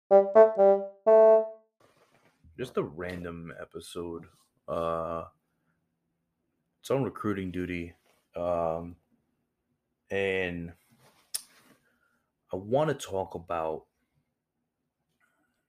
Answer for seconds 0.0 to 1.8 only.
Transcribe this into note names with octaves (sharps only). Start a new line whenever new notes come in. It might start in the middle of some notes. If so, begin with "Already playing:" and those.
G3
A3
G3
A3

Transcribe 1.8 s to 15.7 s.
just a random episode. Uh, it's on recruiting duty, um, and I want to talk about.